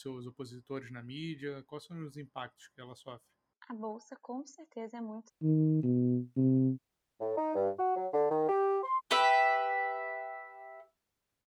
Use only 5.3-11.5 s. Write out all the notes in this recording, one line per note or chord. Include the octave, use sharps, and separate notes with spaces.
D#3
B2
C3
A2
D#4
G2
F#4
F#3
D3
D#3
G4
C6
G4 B4 E5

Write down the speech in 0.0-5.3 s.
seus opositores na mídia? Quais são os impactos que ela sofre? A bolsa com certeza é muito